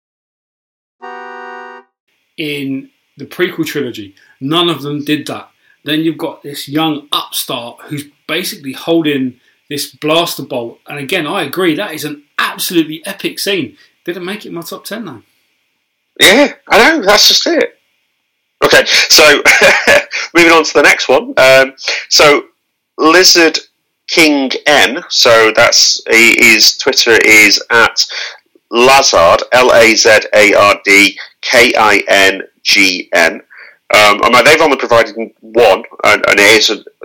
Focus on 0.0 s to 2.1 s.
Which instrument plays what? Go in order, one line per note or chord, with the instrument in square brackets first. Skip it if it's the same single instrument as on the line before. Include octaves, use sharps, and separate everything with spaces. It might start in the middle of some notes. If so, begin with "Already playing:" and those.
[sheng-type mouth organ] B3 F#4 G4 A#5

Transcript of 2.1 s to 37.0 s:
in the prequel trilogy, none of them did that. Then you've got this young upstart who's basically holding this blaster bolt. And again, I agree, that is an absolutely epic scene. Didn't make it in my top 10 though. Yeah, I know, that's just it. Okay, so moving on to the next one. Um, so, Lizard King N. So that's his Twitter is at Lazard L A Z A R D K I N G N. Um, mean, they've only provided one, and, and it is a,